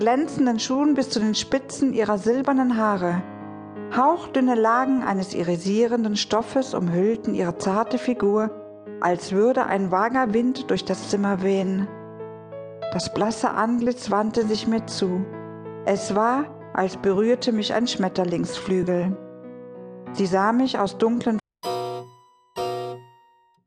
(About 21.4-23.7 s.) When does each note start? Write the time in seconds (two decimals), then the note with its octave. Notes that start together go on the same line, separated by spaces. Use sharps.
21.63 B2 A#3 D#4 B5
22.56 B2 A#3 D#4 A#5